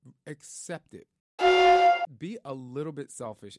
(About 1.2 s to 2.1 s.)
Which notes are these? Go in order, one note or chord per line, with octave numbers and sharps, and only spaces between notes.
F#4 F5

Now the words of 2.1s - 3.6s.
Be a little bit selfish.